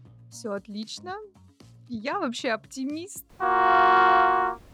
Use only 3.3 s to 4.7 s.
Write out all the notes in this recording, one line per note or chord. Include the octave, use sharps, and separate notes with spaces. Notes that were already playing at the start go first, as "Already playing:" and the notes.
A#3 F4 F#4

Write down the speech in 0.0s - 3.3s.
Все отлично. Я вообще оптимист.